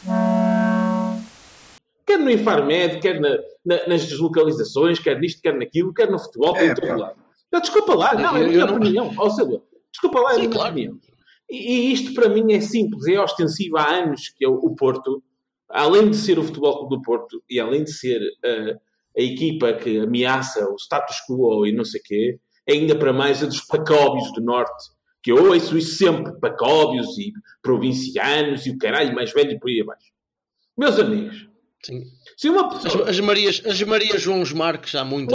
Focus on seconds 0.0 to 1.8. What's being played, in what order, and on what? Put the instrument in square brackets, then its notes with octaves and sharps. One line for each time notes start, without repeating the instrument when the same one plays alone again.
[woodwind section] F#3 A3